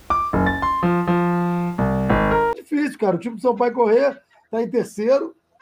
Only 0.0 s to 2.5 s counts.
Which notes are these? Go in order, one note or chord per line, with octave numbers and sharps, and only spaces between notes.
D6
F#1
A6
C6
F3
F3
C2
G#1
A#4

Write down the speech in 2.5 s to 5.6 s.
difícil, cara. O time do São Paulo correr está em terceiro.